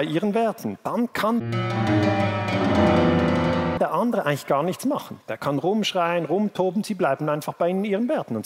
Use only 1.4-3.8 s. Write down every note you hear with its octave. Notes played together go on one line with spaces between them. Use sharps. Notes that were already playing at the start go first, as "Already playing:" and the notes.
Already playing: A#2
F#3
G3
A2
G#2 G#3
G3
F#3
F#3
G2 G3
F#2 G#3
F2
E2 G3
F#3
F3
G3
F#3
E3
F3
E3